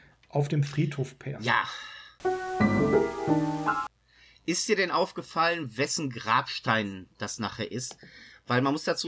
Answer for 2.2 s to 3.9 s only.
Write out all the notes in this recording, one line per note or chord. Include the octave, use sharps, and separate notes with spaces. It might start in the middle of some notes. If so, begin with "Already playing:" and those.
F#4
G1 G#2 D6 B6
C2 D3 A3
E4 G4 G#4 A#4
D#3 D4 A5
G#5 C6 D6 E6 F6